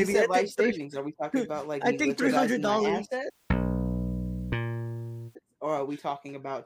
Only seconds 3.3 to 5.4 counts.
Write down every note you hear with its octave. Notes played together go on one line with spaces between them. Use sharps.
B1
A#2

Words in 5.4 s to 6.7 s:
or are we talking about